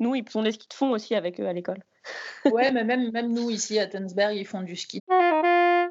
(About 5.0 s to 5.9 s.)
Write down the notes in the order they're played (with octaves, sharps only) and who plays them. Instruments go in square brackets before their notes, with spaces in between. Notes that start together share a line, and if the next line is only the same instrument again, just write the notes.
[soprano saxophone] F#4
F4
D#4
F4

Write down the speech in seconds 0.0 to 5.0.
Nous, ils font des skis de fond aussi avec eux à l'école. ouais, mais même, même nous, ici à Tunsberg, ils font du ski.